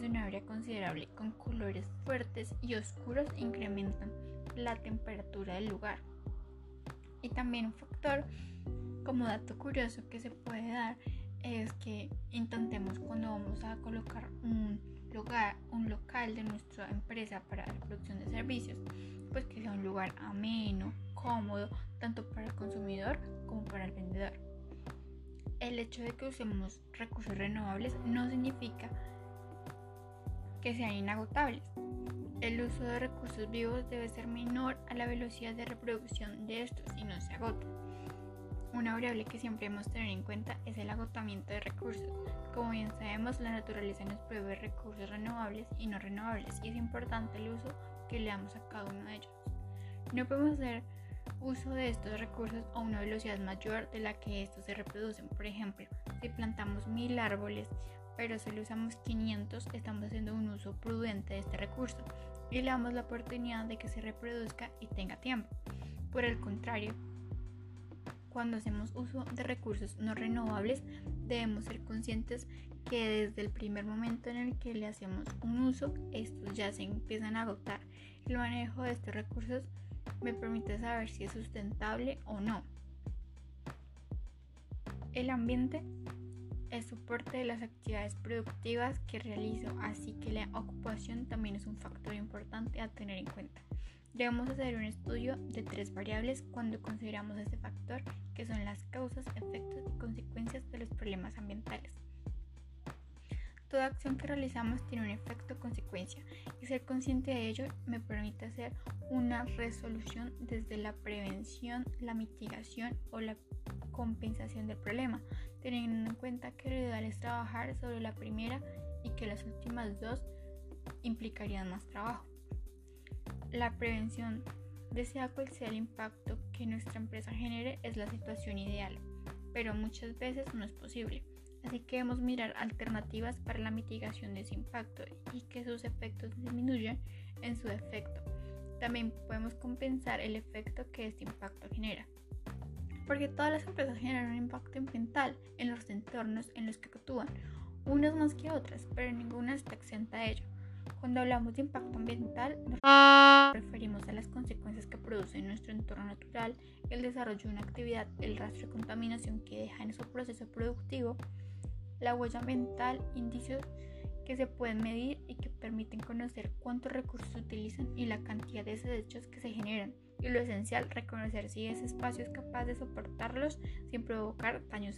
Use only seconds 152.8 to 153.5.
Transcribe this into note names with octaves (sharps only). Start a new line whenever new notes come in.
C#4